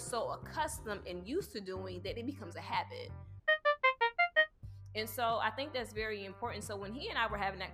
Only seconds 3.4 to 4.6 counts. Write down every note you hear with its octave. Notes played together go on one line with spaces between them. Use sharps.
D#5
D5
C5
A#4
F5
D#5